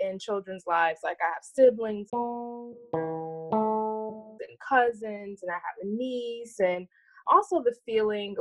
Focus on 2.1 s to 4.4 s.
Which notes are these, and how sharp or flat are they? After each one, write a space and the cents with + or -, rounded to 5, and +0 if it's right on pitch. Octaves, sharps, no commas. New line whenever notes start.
A#3 +40
E3 -40
A3 -20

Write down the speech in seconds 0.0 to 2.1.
in children's lives. Like I have siblings